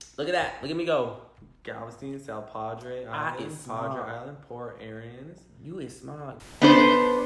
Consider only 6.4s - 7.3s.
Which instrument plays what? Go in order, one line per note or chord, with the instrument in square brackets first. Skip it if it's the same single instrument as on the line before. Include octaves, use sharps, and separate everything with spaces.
[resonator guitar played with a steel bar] B3 D4 C5